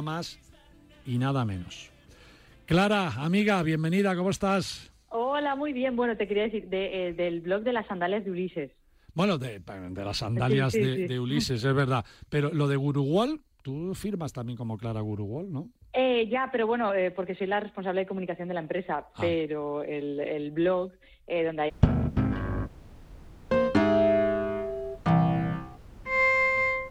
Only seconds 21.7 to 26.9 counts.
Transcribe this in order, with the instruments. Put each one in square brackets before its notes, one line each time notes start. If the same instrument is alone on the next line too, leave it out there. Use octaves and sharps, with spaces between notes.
[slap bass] G1 D#2 B2 A3
C2 G#2 C3 C4
G#1 F#2
[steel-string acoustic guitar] A#3 B3 [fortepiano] C5
[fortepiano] G#2 [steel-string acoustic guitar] G4 G#4 E5
[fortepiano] C2 [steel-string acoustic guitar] A#2 E3
[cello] C5